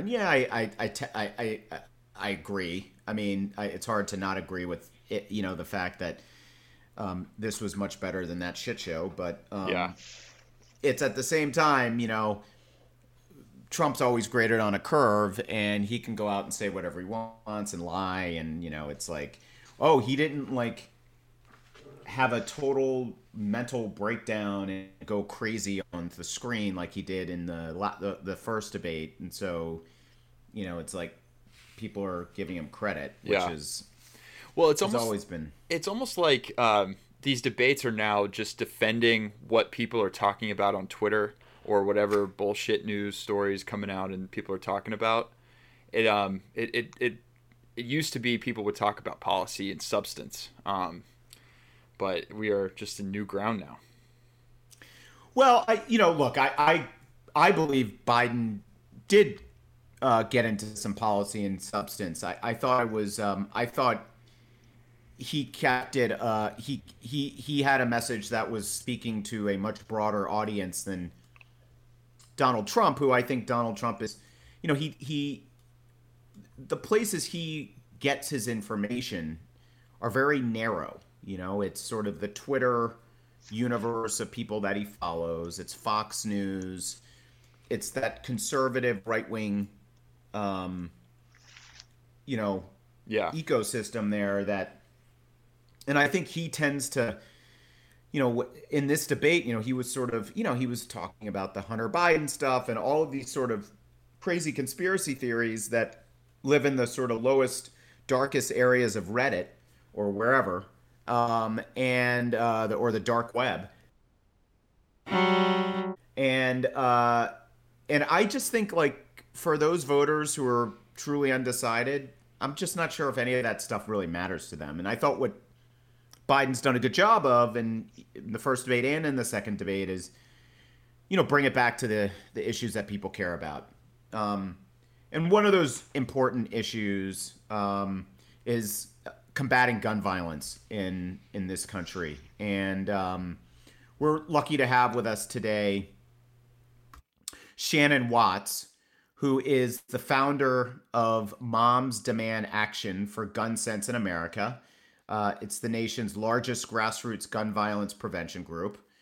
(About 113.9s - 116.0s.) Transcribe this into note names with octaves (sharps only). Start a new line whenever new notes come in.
F#3 G3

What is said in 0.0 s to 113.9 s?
And yeah, I I I te- I, I, I agree. I mean, I, it's hard to not agree with it. You know, the fact that. Um, this was much better than that shit show, but um, yeah, it's at the same time, you know, Trump's always graded on a curve and he can go out and say whatever he wants and lie. And, you know, it's like, oh, he didn't like have a total mental breakdown and go crazy on the screen like he did in the, the, the first debate. And so, you know, it's like people are giving him credit, which Yeah. is, well, it's almost always been. it's almost like um, these debates are now just defending what people are talking about on Twitter or whatever bullshit news stories coming out and people are talking about. It um it it it, it used to be people would talk about policy and substance, um, but we are just in new ground now. Well, I you know, look, I I, I believe Biden did uh, get into some policy and substance. I, I thought it was um, I thought he kept it. Uh, he he he had a message that was speaking to a much broader audience than Donald Trump, who I think Donald Trump is. You know, he he the places he gets his information are very narrow. You know, it's sort of the Twitter universe of people that he follows. It's Fox News. It's that conservative right wing, um, you know, Yeah, ecosystem there that, and I think he tends to, you know, in this debate, you know, he was sort of, you know, he was talking about the Hunter Biden stuff and all of these sort of crazy conspiracy theories that live in the sort of lowest, darkest areas of Reddit or wherever, um, and uh, the, or the dark web,